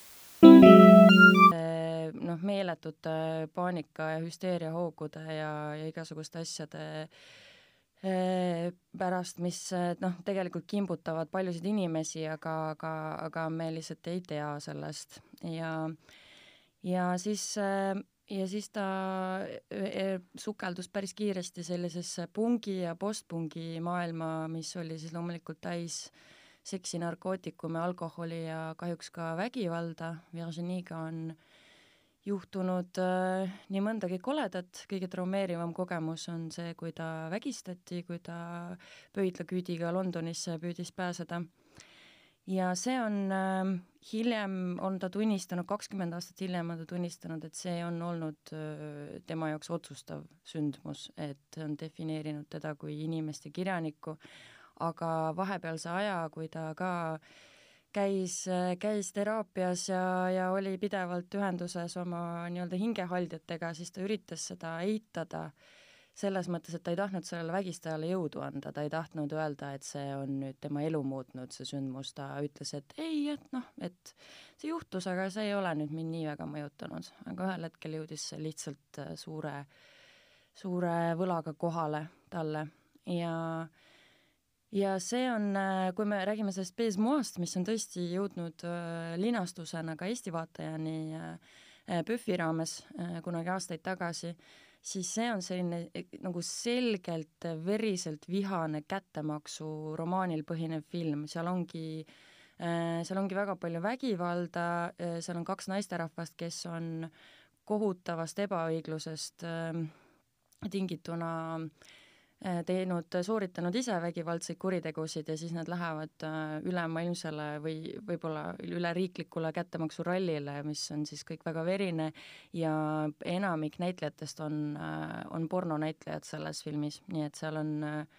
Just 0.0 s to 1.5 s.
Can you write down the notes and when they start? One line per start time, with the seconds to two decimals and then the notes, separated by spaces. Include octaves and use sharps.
0.43 G3 C4 E4
0.62 F#3 G#3 E5
0.79 E5
1.09 F6
1.34 D6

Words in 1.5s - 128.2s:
noh, meeletute paanika ja hüsteeriahoogude ja, ja igasuguste asjade Äh, pärast, mis äh, noh, tegelikult kimbutavad paljusid inimesi, aga, aga, aga me lihtsalt ei tea sellest. Ja ja siis äh, ja siis ta sukeldus päris kiiresti sellisesse pungi ja postpungi maailma, mis oli siis loomulikult täis seksi, narkootikume, alkoholi ja kahjuks ka vägivalda, Virginiga on äh, juhtunud äh, nii mõndagi koledat, kõige traumeerivam kogemus on see, kui ta vägistati, kui ta pöidlaküüdiga Londonisse püüdis pääseda. ja see on äh,, hiljem on ta tunnistanud, kakskümmend aastat hiljem on ta tunnistanud, et see on olnud äh, tema jaoks otsustav sündmus, et on defineerinud teda kui inimest ja kirjanikku, aga vahepealse aja, kui ta ka äh, käis, käis teraapias ja, ja oli pidevalt ühenduses oma nii-öelda hingehaldjatega, siis ta üritas seda eitada selles mõttes, et ta ei tahtnud sellele vägistajale jõudu anda, ta ei tahtnud öelda, et see on nüüd tema elu muutnud, see sündmus, ta ütles, et ei, et noh, et see juhtus, aga see ei ole nüüd mind nii väga mõjutanud. aga ühel hetkel jõudis see lihtsalt äh, suure, suure võlaga kohale talle ja äh, ja see on, äh, kui me räägime sellest Bez Moist, mis on tõesti jõudnud äh, linastusena ka Eesti vaatajani PÖFFi äh, raames kunagi aastaid tagasi, siis see on selline nagu selgelt veriselt vihane kättemaksu romaanil põhinev film, seal ongi seal ongi väga palju vägivalda, seal on kaks naisterahvast, kes on kohutavast ebaõiglusest tingituna Äh, teinud, sooritanud ise vägivaldseid kuritegusid ja siis nad lähevad äh, ülemaailmsele või võib-olla üleriiklikule kättemaksurallile, mis on siis kõik väga verine ja enamik näitlejatest on, äh, on pornonäitlejad selles filmis, nii et seal on